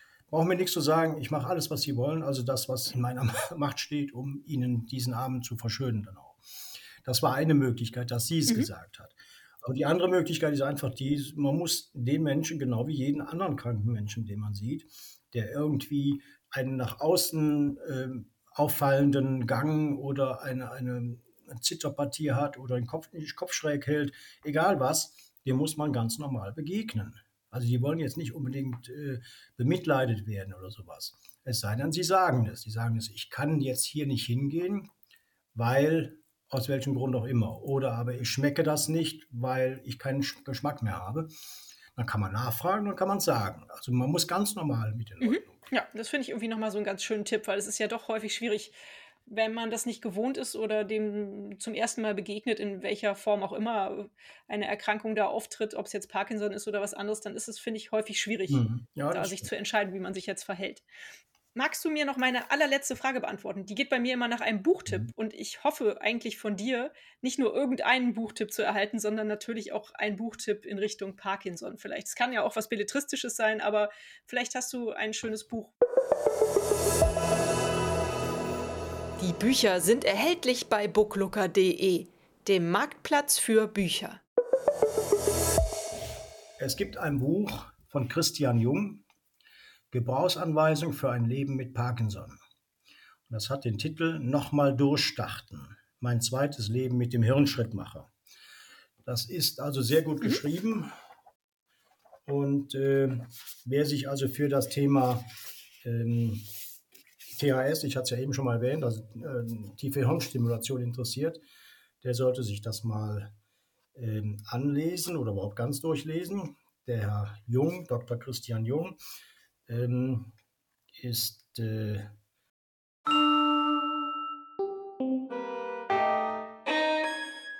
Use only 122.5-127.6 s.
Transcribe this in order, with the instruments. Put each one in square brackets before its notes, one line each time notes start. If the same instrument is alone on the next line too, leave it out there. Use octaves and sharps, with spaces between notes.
[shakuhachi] D4 [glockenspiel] E6 F7
[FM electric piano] G4
C4
[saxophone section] G3 A#3 B4
[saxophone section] A3 D#4 D#5 [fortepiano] G4
[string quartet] D#4
G#6